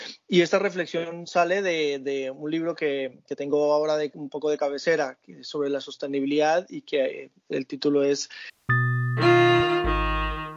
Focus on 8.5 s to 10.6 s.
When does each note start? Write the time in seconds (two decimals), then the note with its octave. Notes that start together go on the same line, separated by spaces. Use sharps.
8.69 B2 D#6 A6
9.17 D#3 F4
9.84 G#1 D#3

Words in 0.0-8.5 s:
Y esta reflexión sale de, un libro que, que, tengo ahora de, un poco de cabecera sobre la sostenibilidad y que el título es